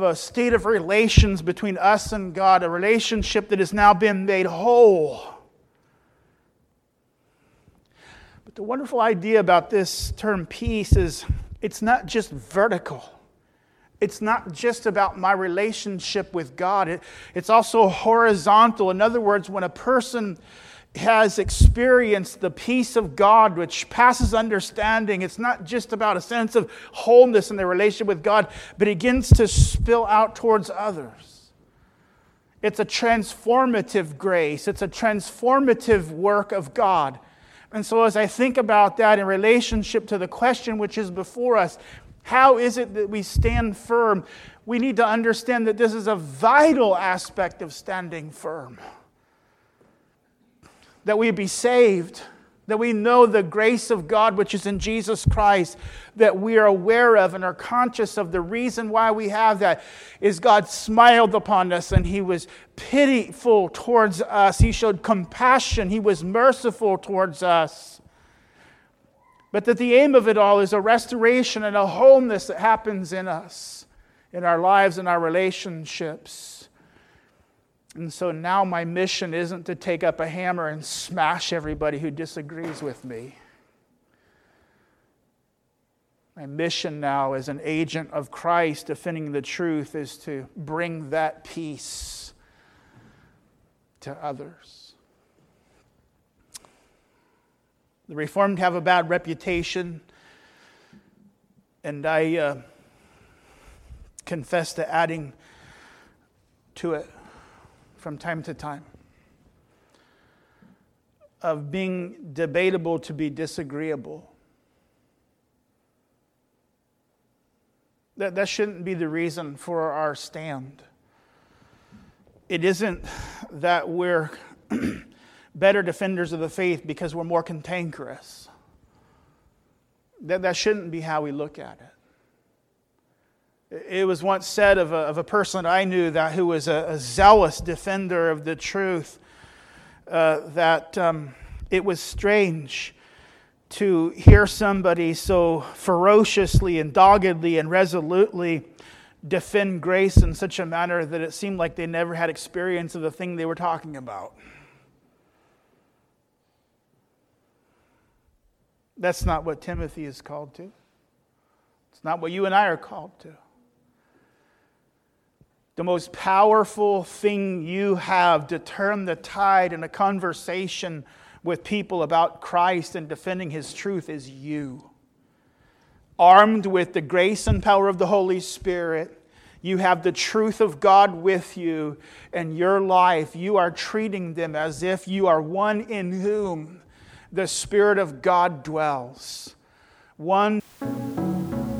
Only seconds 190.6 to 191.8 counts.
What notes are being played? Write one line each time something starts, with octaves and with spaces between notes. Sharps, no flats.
B2 A3 C#4
F#2 D3 F#3 B3 E4
C#2 B2 A3 C#4